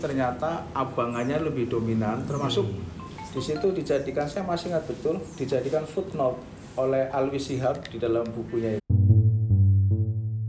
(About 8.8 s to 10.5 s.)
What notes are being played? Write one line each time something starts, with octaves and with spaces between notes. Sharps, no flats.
G2 A#2
A2
G2
A2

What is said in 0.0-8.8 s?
ternyata abangannya lebih dominan termasuk di situ dijadikan saya masih ingat betul dijadikan footnote oleh Alwi Sihab di dalam bukunya